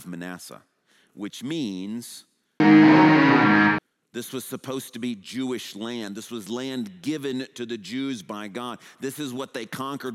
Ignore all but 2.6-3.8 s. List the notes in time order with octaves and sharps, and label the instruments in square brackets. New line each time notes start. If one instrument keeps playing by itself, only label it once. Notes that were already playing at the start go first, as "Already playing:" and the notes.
Already playing: [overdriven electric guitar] G#2 [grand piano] D#3
[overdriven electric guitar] F#3
D#3
C#3
B2
G#2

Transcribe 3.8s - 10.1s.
this was supposed to be Jewish land. This was land given to the Jews by God. This is what they conquered